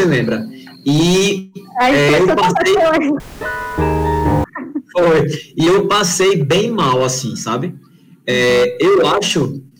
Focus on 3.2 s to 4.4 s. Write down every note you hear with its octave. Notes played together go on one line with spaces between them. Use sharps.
A4 D#5 B5 C6 F#6
D#2 G4 G#4 A#5 E7
A5 A#5
G#1 D2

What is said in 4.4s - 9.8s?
foi, e eu passei bem mal, assim, sabe? É, eu acho